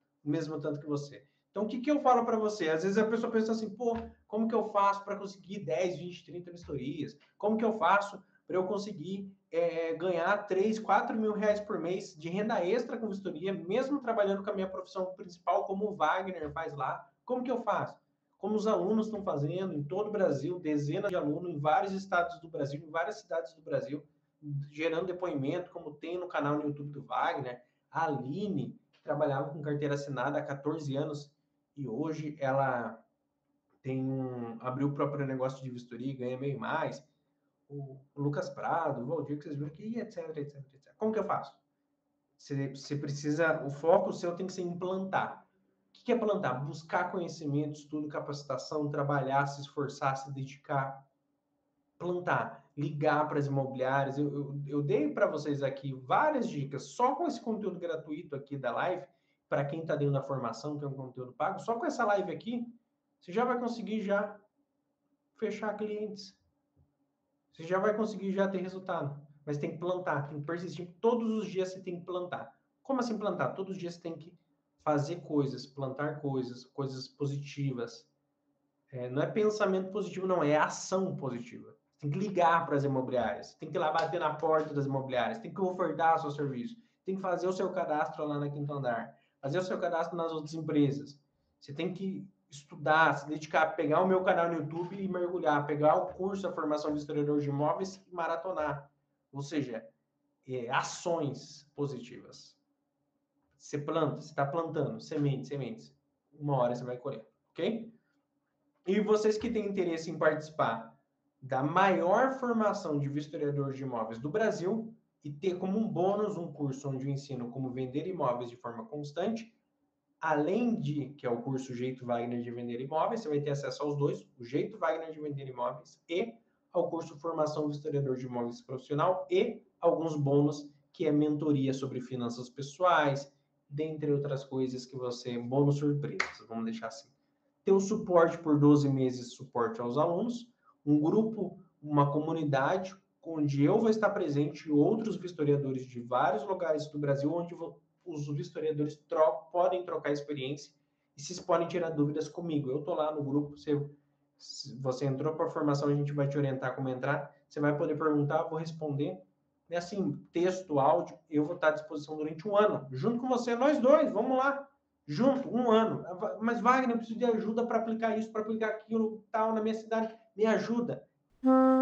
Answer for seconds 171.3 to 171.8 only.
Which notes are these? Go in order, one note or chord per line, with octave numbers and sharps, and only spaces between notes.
C4